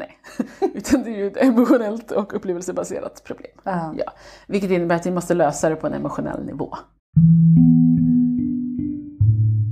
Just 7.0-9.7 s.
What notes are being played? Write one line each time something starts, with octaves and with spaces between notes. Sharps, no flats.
E3
B3
B3
D4
D4
A2